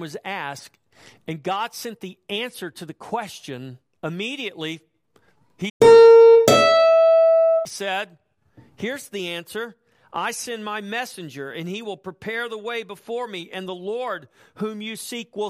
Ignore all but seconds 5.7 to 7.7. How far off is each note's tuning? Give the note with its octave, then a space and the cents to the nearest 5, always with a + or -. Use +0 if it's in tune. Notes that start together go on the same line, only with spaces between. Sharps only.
A#4 -30
E5 -10